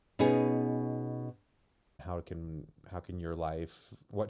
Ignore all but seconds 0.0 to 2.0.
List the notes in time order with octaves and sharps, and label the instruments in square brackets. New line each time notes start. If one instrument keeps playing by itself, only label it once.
[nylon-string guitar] B2 B3 C#4 D#4 G#4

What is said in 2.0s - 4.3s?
how can how can your life what